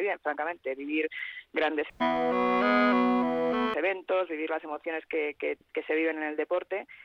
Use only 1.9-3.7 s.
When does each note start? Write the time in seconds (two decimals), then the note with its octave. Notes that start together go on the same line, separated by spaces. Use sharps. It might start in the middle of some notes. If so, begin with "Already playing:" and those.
2.00 E3 B3
2.31 F#3
2.62 G#3
2.92 F#3
3.22 E3
3.53 A3